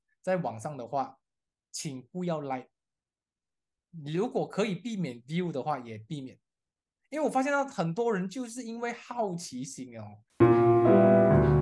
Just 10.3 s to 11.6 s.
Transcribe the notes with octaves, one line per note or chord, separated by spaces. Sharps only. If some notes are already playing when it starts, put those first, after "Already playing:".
A#2
G3 B3 E4
D2